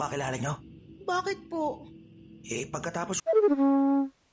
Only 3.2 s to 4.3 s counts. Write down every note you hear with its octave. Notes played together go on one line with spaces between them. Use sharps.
E5
A4
G#4
D4
C#4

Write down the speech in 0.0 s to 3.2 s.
kakilala nyo? Bakit po? Eh, pagkatapos